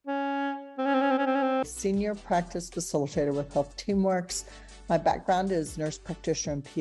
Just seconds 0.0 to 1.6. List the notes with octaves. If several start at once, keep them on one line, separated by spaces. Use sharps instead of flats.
C#4
C4
C#4
C4
C#4
C4
C#4
C4
C#4
C4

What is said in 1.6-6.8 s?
senior practice facilitator with Health Teamworks. My background is nurse practitioner and PA,